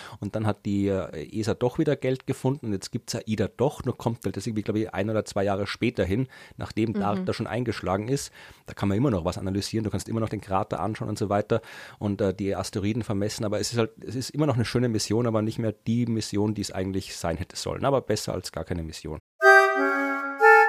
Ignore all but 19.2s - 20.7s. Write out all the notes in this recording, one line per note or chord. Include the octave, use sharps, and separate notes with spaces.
G4 E5 D#6 G6
C#4
A4 G#5 F6